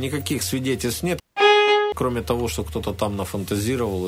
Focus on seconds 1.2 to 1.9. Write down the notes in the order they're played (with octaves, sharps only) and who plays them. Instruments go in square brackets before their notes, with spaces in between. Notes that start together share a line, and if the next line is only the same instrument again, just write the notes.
[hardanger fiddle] G#4